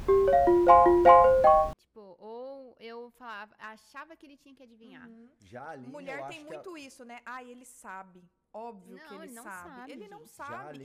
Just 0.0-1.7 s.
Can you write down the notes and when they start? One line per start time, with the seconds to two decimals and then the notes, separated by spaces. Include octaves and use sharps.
0.08 G4
0.28 C#5
0.33 F5
0.47 F4
0.67 C5 F5 G#5 C6
0.86 F4
1.05 C5 F5 G#5 C6
1.24 C5
1.44 D#5 G5 C#6